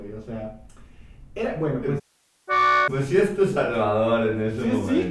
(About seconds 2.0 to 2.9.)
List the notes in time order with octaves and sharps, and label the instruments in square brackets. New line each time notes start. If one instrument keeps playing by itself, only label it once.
[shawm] F#4 [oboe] D5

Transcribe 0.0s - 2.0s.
güey, o sea, era, bueno, Pues,